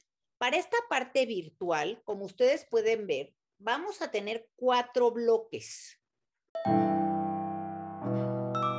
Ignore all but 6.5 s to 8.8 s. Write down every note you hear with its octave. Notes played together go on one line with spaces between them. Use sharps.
E5
G2 E3 A3 D4 G5
B2 G3 B3 E4
E6
D6